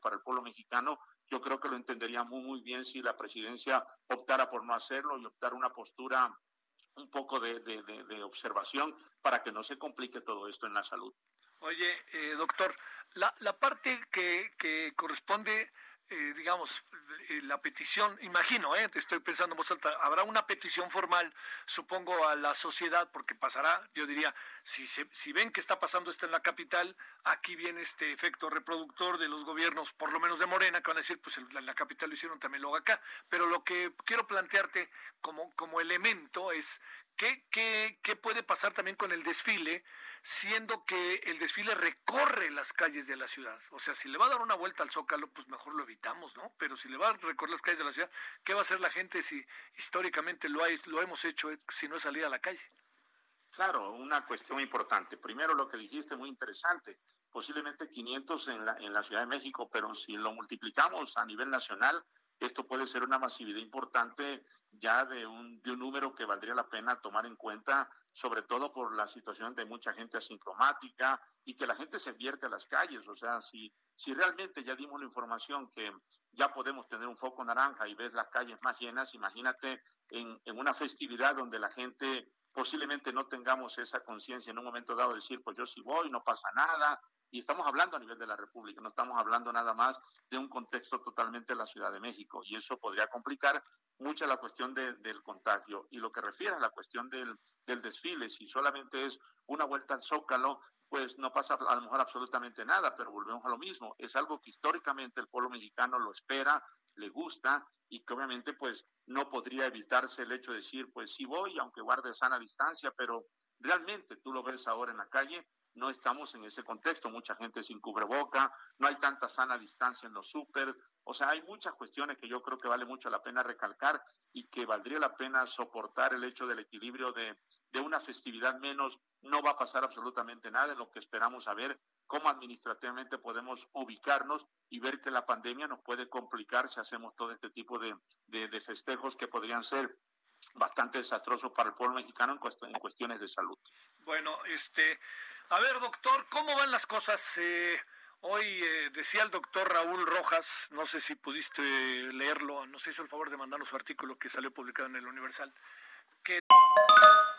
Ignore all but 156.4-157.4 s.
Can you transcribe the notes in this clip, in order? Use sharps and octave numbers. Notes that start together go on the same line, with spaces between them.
F#5 C6
D#5
D#6
F#6
D#5 D#6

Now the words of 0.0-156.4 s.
para el pueblo mexicano, yo creo que lo entendería muy muy bien si la presidencia optara por no hacerlo y optar una postura un poco de, de observación para que no se complique todo esto en la salud. Oye, eh, doctor, la, la parte que, que corresponde, eh, digamos, eh, la petición, imagino, eh, te estoy pensando en alta, habrá una petición formal, supongo, a la sociedad, porque pasará, yo diría, si, se, si ven que está pasando esto en la capital, aquí viene este efecto reproductor de los gobiernos, por lo menos de Morena, que van a decir, pues la capital lo hicieron, también lo acá. Pero lo que quiero plantearte como, como elemento es ¿Qué, qué, qué puede pasar también con el desfile, siendo que el desfile recorre las calles de la ciudad? O sea, si le va a dar una vuelta al Zócalo, pues mejor lo evitamos, ¿no? Pero si le va a recorrer las calles de la ciudad, ¿qué va a hacer la gente si históricamente lo, hay, lo hemos hecho eh, si no es salir a la calle? Claro, una cuestión importante. Primero, lo que dijiste, muy interesante. Posiblemente 500 en la, en la Ciudad de México, pero si lo multiplicamos a nivel nacional, esto puede ser una masividad importante ya de un, número que valdría la pena tomar en cuenta, sobre todo por la situación de mucha gente asintomática y que la gente se vierte a las calles. O sea, si, si realmente ya dimos la información que ya podemos tener un foco naranja y ves las calles más llenas, imagínate en, en una festividad donde la gente posiblemente no tengamos esa conciencia en un momento dado de decir, pues yo sí voy, no pasa nada, y estamos hablando a nivel de la República, no estamos hablando nada más de un contexto totalmente de la Ciudad de México. Y eso podría complicar mucho la cuestión del contagio. Y lo que refiere a la cuestión del, del desfile, si solamente es una vuelta al zócalo, pues no pasa a lo mejor absolutamente nada, pero volvemos a lo mismo. Es algo que históricamente el pueblo mexicano lo espera, le gusta y que obviamente pues no podría evitarse el hecho de decir, pues sí voy, aunque guarde sana distancia, pero realmente tú lo ves ahora en la calle, no estamos en ese contexto. Mucha gente sin cubreboca, no hay tanta sana distancia en los súper. O sea, hay muchas cuestiones que yo creo que vale mucho la pena recalcar y que valdría la pena soportar el hecho del equilibrio de, de una festividad menos. No va a pasar absolutamente nada en lo que esperamos saber cómo administrativamente podemos ubicarnos y ver que la pandemia nos puede complicar si hacemos todo este tipo de, de, festejos que podrían ser bastante desastrosos para el pueblo mexicano en cuestiones de salud. Bueno, este, a ver, doctor, ¿cómo van las cosas? Eh, hoy eh, decía el doctor Raúl Rojas, no sé si pudiste leerlo, nos hizo el favor de mandarnos su artículo que salió publicado en el Universal, que